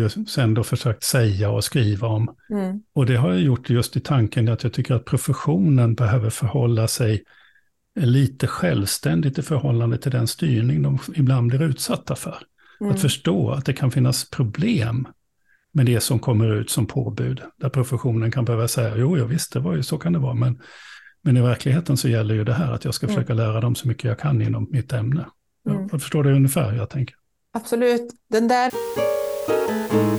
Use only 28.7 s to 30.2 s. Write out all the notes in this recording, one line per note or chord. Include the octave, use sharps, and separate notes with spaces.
G4 A#4
G#4 A#4 C#5 D5
C#4 D#4 F#4 A4 A#4 D#5
A3 G#4 B4 A5
A2 G#3 A3 B3 D#4 A4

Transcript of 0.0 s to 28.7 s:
ju sen då försökt säga och skriva om. Mm. Och det har jag gjort just i tanken att jag tycker att professionen behöver förhålla sig lite självständigt i förhållande till den styrning de ibland blir utsatta för. Mm. Att förstå att det kan finnas problem med det som kommer ut som påbud. Där professionen kan behöva säga, jo, jo visst, det var ju så kan det vara, men men i verkligheten så gäller ju det här att jag ska mm. försöka lära dem så mycket jag kan inom mitt ämne. Mm. Jag förstår det ungefär hur jag tänker. Absolut. Den där